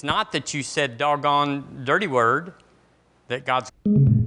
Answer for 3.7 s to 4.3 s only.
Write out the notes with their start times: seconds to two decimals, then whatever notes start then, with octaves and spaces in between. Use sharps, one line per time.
3.86 G#3
3.96 C#3
4.07 A2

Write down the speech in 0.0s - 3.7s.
not that you said doggone dirty word that God's